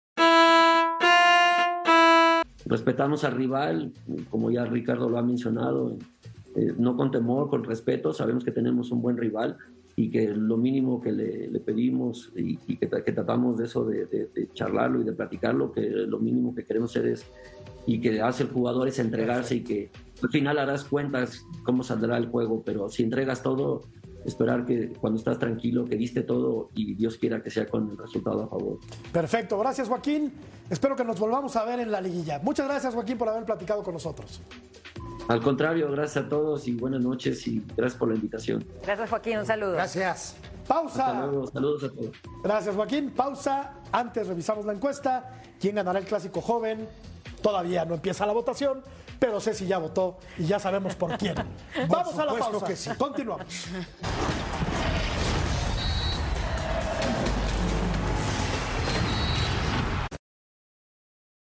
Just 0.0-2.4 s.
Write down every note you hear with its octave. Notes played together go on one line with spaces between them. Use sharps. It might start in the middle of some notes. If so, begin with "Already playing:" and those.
E4
F4
E4